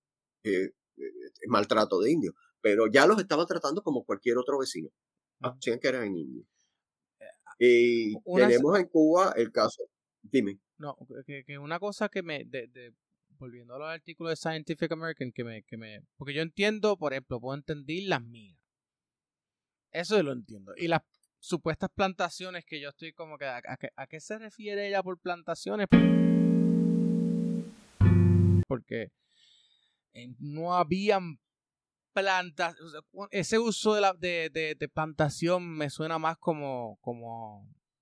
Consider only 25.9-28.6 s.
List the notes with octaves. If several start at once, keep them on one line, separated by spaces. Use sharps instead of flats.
F3 G#3 A#3 C#4
G2 B2 F3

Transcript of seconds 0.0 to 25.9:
eh, eh maltrato de indios, pero ya los estaba tratando como cualquier otro vecino. Hacían que eran indios. Eh, y tenemos en Cuba el caso, dime. No, que, que una cosa que me, de, de, volviendo a los artículos de Scientific American, que me, que me, porque yo entiendo, por ejemplo, puedo entender las minas. Eso yo lo entiendo. Y las supuestas plantaciones que yo estoy como que, ¿a, qué se refiere ella por plantaciones?